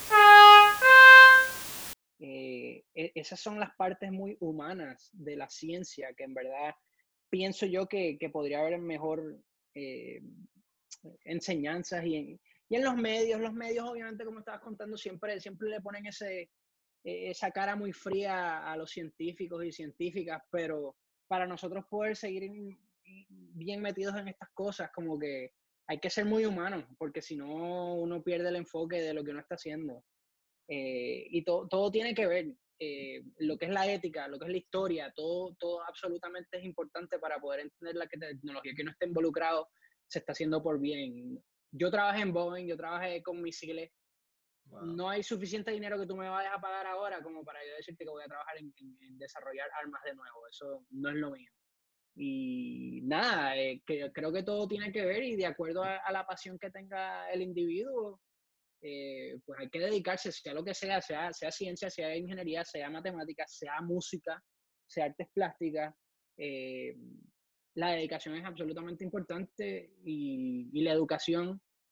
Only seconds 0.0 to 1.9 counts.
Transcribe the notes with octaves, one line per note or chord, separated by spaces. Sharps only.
G#4
C5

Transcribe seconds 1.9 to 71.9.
Eh, e, esas son las partes muy humanas de la ciencia que en verdad pienso yo que, que podría haber mejor eh, enseñanzas y en, y en los medios, los medios obviamente como estabas contando siempre, siempre le ponen ese, e, esa cara muy fría a los científicos y científicas, pero para nosotros poder seguir bien metidos en estas cosas, como que hay que ser muy humanos, porque si no uno pierde el enfoque de lo que uno está haciendo. Eh, y todo tiene que ver, eh, lo que es la ética, lo que es la historia, todo, todo absolutamente es importante para poder entender la tecnología que no esté involucrado se está haciendo por bien. Yo trabajé en Boeing, yo trabajé con misiles. No hay suficiente dinero que tú me vayas a pagar ahora como para yo decirte que voy a trabajar en, desarrollar armas de nuevo. Eso no es lo mío. Y nada, eh, que, creo que todo tiene que ver y de acuerdo a la pasión que tenga el individuo, eh, pues hay que dedicarse, sea lo que sea, sea, sea ciencia, sea ingeniería, sea matemáticas, sea música, sea artes plásticas. Eh, la dedicación es absolutamente importante y, la educación,